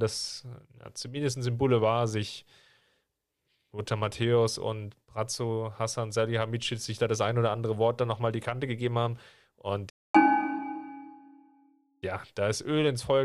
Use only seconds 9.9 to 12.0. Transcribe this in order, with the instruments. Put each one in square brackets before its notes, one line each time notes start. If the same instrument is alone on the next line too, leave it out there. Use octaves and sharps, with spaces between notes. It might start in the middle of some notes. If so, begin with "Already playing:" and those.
[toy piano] C#4 D#4 G#5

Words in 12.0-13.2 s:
ja, da ist Öl ins Feuer